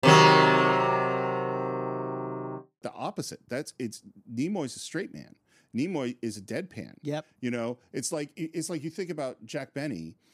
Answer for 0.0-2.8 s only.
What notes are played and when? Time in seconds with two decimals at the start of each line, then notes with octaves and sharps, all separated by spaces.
0.03 C3 D#3 F#3